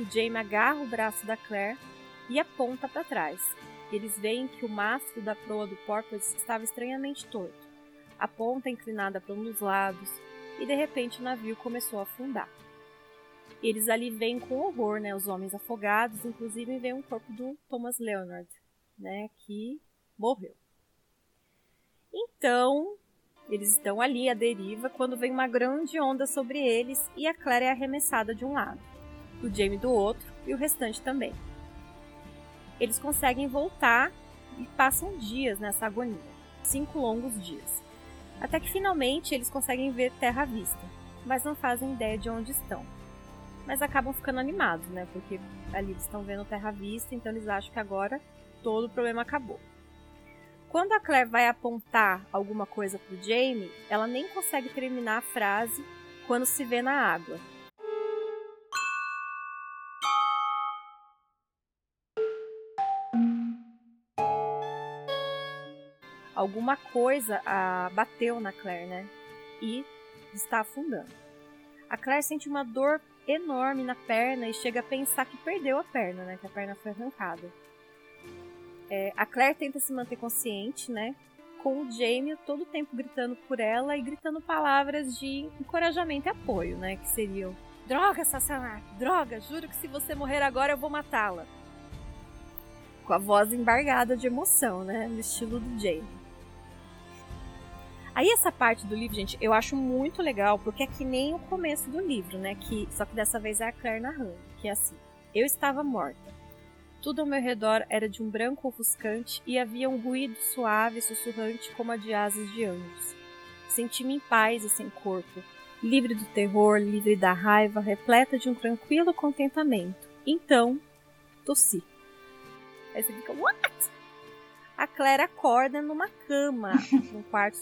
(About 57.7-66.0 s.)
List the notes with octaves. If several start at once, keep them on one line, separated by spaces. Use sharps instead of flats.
G#4 A4
C#6 D6 F#6 E7
G#5 C#6 D#6 E6 C#7 G7
A4
G5
A#3
D3 A4 E5 G#5
A5
C#5